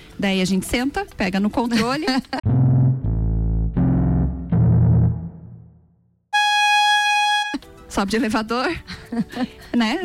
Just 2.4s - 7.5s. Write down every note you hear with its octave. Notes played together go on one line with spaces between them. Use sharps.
A2 C3
A1
C2 C3 F3 C4
E2 A#2 E3 F3
G#5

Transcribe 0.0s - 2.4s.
daí a gente senta, pega no controle,